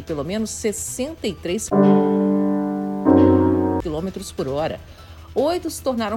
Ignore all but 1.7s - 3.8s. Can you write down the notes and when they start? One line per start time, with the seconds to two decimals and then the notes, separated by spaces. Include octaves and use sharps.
1.71 D3 G3 D4
3.05 F#2 F#3 C4 D#4